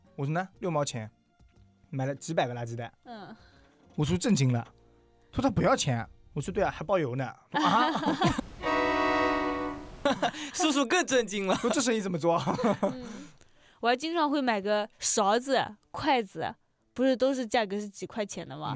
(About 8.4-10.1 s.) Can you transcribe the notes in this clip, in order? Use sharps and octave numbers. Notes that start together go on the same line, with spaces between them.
D4 D#4 F#4 B4 E5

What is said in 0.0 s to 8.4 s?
我说呢六毛钱，买了几百个垃圾袋，嗯，我说震惊了，说他不要钱，我说对啊，还包邮呢，啊，